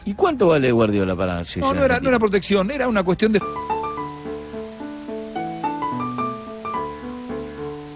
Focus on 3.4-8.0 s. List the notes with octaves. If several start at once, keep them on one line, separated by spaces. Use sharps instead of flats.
D2 D6
B5
D2 A5
D6
D3 B5
D2
A3
D4
A3
E3 F#5
D4 A5
B5
B2
D6
A3 D6
A3
D6
D2 B5
B3
D2
D3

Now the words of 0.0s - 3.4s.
¿Y cuánto vale Guardiola para no, no era, no era protección, era una cuestión de